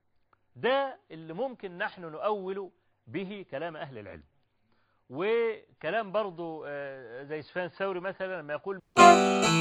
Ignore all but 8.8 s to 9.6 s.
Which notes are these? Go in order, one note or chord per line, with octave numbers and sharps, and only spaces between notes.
B2 G3 B3 E4 F4
E3 A3 E4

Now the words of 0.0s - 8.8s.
ده اللي ممكن نحن نؤول به كلام أهل العلم. وكلام برضو زي سفيان الثوري مثلا لما يقول